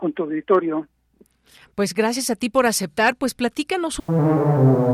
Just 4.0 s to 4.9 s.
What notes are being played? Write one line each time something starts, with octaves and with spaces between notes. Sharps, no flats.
E3
D3
D#3
C#3
D3
C3
B2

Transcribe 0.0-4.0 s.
con tu auditorio. Pues gracias a ti por aceptar. Pues platícanos